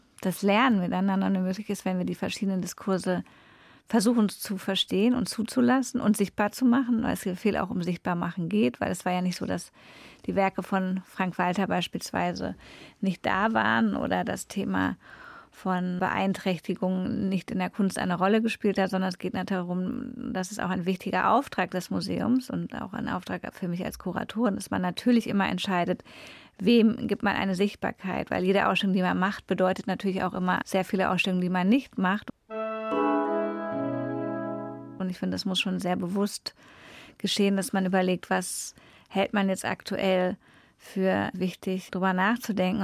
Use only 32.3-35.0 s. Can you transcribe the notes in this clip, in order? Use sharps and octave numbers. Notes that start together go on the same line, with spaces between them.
A3 E5
D4 G#4 B4 B5 C#6
G#3 E4 E5
B2 C#4